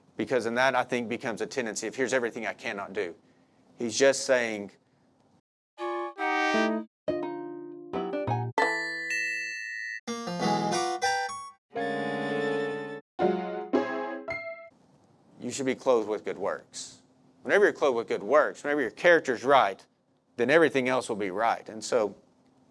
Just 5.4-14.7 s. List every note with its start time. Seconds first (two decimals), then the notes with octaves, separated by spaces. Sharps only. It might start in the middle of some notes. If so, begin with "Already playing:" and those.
5.79 F4 D5 G#5 C#6
6.19 D#4 G4 F#5
6.54 A3 E4
7.08 D4 F4 D#5
7.23 D#4
7.93 F#3 B3 E4 G4
8.13 D4
8.27 A#2 D#4 F#5 G#5
8.58 E3 A4 A6 B6
9.10 A#6 E7
10.08 A#3
10.27 F3
10.40 B1 B2 E3 G#3
10.72 F4 B4 F#5 A#5 C#6 D6
11.02 B4 G5 A5 A#5
11.29 C#6
11.75 D3 G#3 A3 C#4 A#4 F5 G#6 A6
12.27 A4
13.19 F#3 G#3 F4 F#4
13.73 C4 E4 G#4 C#5
14.28 E5 C7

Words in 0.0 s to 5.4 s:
because in that, I think, becomes a tendency of here's everything I cannot do. He's just saying,